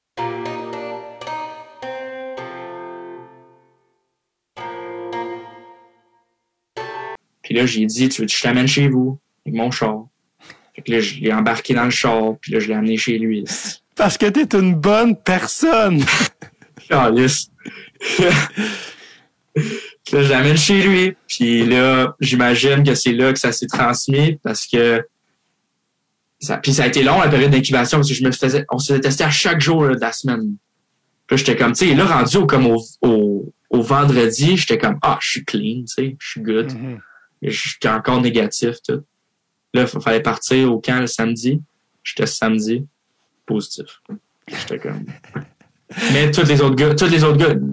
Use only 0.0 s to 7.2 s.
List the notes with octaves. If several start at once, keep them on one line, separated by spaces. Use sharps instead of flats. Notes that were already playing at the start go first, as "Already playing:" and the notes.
A#2 G3 A#3 F4
D#4
D4
D4
D#4
C4
C3 F3 A3
A2 F3 A#3
A#3
C3 D#3 A3 A4